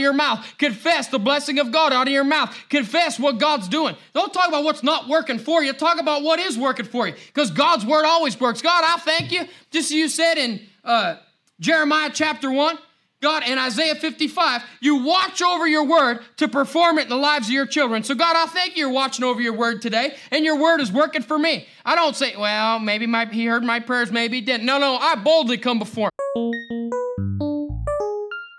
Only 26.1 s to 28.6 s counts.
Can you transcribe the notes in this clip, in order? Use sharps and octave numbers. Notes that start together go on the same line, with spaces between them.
C#5
A#3
A#6
A#3
B4
G2
D4
A1
D5
G#4
F6